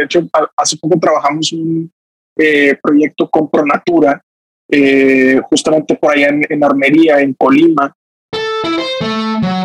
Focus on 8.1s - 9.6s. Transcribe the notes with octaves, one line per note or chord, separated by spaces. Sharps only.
A4
E4
C5
A3
F#3